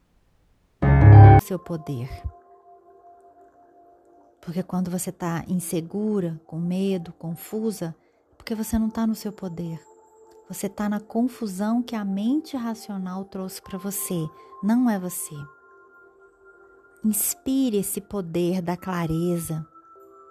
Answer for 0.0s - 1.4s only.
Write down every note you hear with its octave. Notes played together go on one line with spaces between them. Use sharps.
C#2
G#2
G5
F#4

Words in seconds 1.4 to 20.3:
seu poder. Porque quando você está insegura, com medo, confusa, é porque você não está no seu poder. Você está na confusão que a mente racional trouxe para você, não é você. Inspire esse poder da clareza